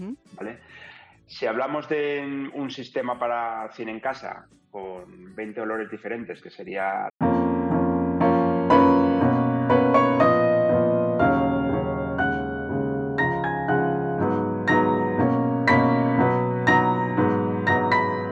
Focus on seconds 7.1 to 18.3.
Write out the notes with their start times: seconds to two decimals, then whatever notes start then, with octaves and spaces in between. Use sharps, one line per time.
7.21 F2 F3 A#3 C#4
7.70 F2 F3 A#3 C#4
8.20 F#2 F3 A#3 C#4
8.70 F#2 F3 A#3 C#4 B4 B5
9.20 B2 A#3 C#4
9.70 B2 A#3 C#4 B4 B5
9.94 C#5 C#6
10.20 A#2 F3 B3 D#5 D#6
10.69 A#2 F3 B3
11.19 D#2 C#3 F#3 C#4 F5 F6
11.69 D#2 C#3 F#3 C#4
12.18 D#2 C#3 G#3 F#5 F#6
12.69 D#2 C#3 G#3
13.18 C#2 C#3 F3 G#3 A#5 A#6
13.44 G#5 G#6
13.68 C#2 C#3 F3 G#3 F#5 F#6
14.18 G#2 F#3 B3
14.68 G#2 F#3 B3 A#5 A#6
15.18 B2 A#3 C#4
15.67 B2 A#3 C#4 B5 B6
16.18 B2 F#3 B3
16.67 B2 F#3 B3 A#5 A#6
17.17 G#2 F#3 B3
17.66 G#2 F#3 B3 A#5 A#6
17.92 B5 B6